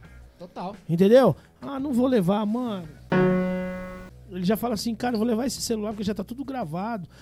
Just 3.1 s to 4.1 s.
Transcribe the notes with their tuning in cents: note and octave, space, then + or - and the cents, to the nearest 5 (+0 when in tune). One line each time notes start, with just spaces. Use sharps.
F#3 -15